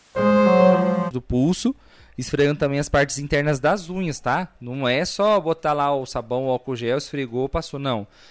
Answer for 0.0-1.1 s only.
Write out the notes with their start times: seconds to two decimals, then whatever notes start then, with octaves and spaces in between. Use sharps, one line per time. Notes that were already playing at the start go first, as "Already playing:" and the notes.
0.16 G#3 C5
0.45 F#3
0.74 F3